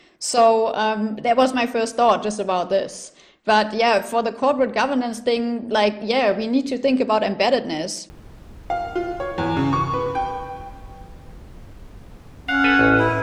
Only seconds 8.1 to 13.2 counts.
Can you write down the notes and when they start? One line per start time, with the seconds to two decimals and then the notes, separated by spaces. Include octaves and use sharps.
8.70 F5
8.95 F4
9.20 C#5
9.38 E2
9.57 C#3
9.73 C#6
9.94 B4
10.15 G5
12.48 C#4 F5 F#5
12.64 A4 B4 G#5
12.79 A1
12.99 E4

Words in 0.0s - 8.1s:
So um, that was my first thought just about this. But yeah, for the corporate governance thing, like, yeah, we need to think about embeddedness.